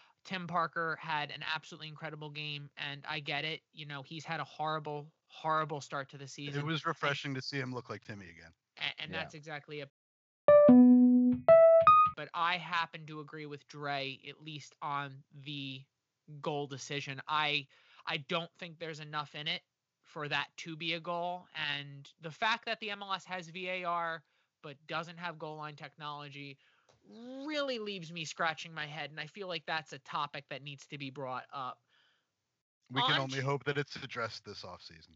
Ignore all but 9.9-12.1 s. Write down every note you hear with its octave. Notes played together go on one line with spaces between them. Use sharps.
D5
B3
E5
D#6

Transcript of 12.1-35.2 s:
But I happen to agree with Dre at least on the goal decision. I I don't think there's enough in it for that to be a goal, and the fact that the MLS has VAR but doesn't have goal line technology really leaves me scratching my head, and I feel like that's a topic that needs to be brought up. We can only hope that it's addressed this offseason.